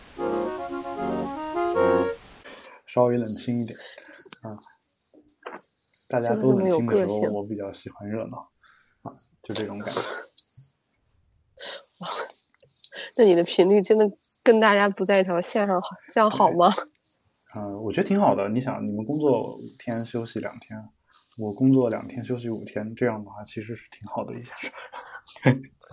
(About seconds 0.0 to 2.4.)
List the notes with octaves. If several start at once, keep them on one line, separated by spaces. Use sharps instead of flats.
G#2 F3 A#3 C#4 F4 G#4
F4 G#4
D#4 F#4
C#4 F4
C#4 F4
C#4 F4
D#2 C#3 F#3 F4 G#4
D#4
C#4
D#4
F4 G#4
F#2 F3 C4 A#4 C#5